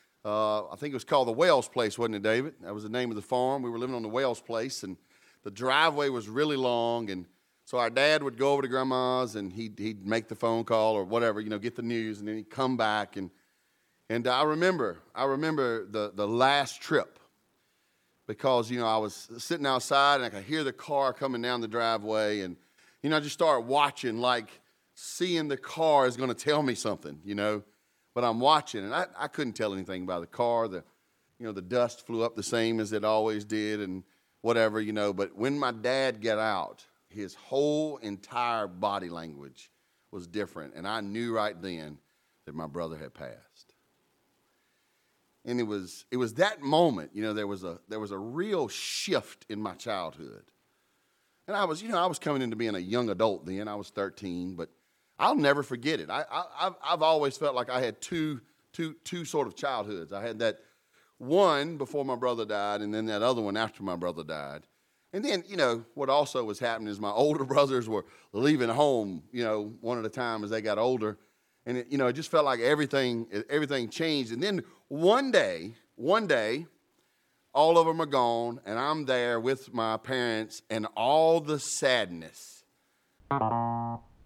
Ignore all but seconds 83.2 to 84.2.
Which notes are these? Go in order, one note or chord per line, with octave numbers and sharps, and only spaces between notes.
C#3
A2
A#2